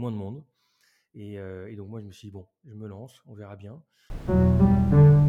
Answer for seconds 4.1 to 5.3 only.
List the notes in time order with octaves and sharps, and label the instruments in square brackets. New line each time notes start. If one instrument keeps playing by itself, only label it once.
[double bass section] E2 B2 F#3
G3
D3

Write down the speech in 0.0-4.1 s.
moins de monde. Et, euh, et, donc moi, je me suis dit bon, je me lance, on verra bien.